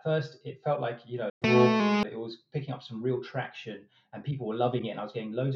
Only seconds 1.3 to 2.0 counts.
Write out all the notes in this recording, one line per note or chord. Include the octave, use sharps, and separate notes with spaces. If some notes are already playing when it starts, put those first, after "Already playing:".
B2 A3
G#3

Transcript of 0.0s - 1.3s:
first, it felt like you know